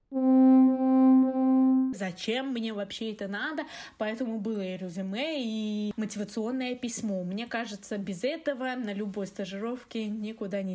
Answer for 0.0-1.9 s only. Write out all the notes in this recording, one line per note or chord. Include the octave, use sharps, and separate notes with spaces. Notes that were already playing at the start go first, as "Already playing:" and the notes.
C4
C4
C4